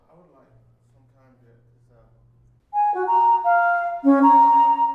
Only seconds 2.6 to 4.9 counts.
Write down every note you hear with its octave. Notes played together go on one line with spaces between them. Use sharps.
G#5
F#4
A#5
F5
C#4
A#5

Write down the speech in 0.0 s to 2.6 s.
I would like sometime to, cause, uh,